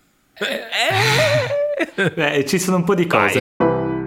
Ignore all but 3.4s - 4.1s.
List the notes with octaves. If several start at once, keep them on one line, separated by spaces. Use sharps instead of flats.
C2 C3 E3 B4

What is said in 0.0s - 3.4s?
Eh, eh. Beh, ci sono un po' di cose.